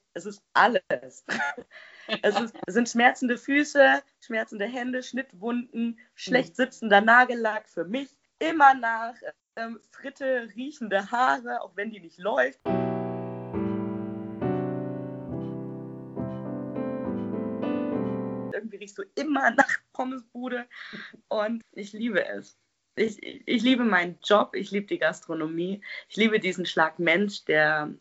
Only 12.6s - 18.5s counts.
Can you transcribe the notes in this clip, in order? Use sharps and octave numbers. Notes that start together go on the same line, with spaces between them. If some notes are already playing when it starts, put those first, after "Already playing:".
B2 F#3 E4 G4
A2 G3
C3 F#3 D4 F#4
C3 E3 G3
C3 G3 C4 E4
B3 D4
A3 C4
A2 G3 B3
A3 C4
B3 D4
B2 G3 A3 C4